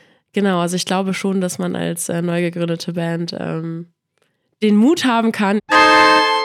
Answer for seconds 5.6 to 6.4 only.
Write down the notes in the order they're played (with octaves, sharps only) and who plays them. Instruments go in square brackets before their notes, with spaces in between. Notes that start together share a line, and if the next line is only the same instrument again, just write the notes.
[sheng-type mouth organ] D#4 C5 [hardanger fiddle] A4 C6 [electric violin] A5 [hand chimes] D#6 G#6 A6